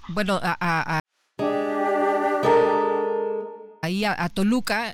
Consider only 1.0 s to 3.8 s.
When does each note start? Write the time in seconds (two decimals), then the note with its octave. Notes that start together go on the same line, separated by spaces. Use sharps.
1.39 G#3 D4 G4
2.43 G#3 A4 A#4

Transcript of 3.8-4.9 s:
ahí a, a Toluca,